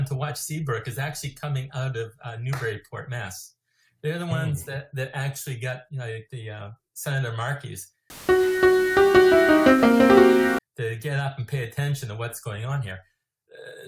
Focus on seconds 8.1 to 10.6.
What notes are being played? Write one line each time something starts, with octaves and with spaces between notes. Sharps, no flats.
F#4
F#4
G4
F#4
E4
D#4
C4
A#3
C4
G4
F#4